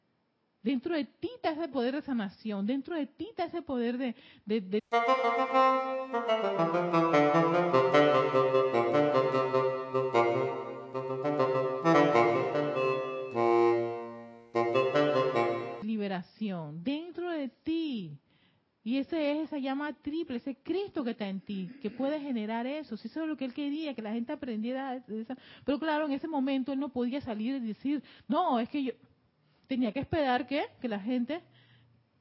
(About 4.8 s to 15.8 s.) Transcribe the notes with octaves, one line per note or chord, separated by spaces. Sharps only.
A#3
C4
A#3
C4
C4
A#3
A3
G3
E3
F3
E3
D3
E3
F3
C3
D3
C3
C3
C3
A#2
D3
C3
C3
C3
C3
A#2
C3
C3
C3
D3
C3
C3
E3
D3
A#2
C3
D3
C3
A#2
A#2
C3
D3
C3
A#2